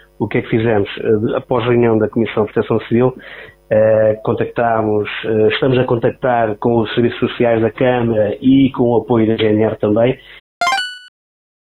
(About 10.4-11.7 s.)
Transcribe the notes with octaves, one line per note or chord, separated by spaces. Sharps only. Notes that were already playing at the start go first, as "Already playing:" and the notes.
F5
C6
G5
F#6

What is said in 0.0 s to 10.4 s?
O que é que fizemos? Uh, após a reunião da Comissão de Proteção Civil, contactámos, estamos a contactar com os serviços sociais da Câmara e com o apoio da GNR também,